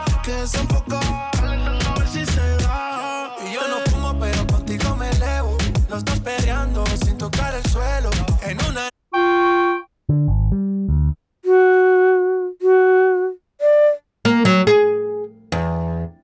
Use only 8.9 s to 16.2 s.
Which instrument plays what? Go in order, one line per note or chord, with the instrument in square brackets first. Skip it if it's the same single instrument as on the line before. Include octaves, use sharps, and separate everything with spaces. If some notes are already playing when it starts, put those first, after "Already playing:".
[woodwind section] F4 G5 C#6
[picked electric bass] D3
G#1
G3
D2
[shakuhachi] F#4
F#4
D5
[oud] A#3
F#3
G#4
E2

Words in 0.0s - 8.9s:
que desenfoca, calentando a ver si se da. Y yo no fumo, pero contigo me elevo. Los dos peleando sin tocar el suelo. En una